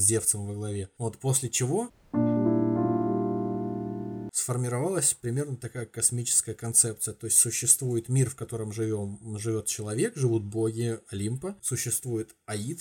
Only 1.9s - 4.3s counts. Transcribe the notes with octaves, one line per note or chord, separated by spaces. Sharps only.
A#2 D4
G3
E4
A#2
F4
A#2
G3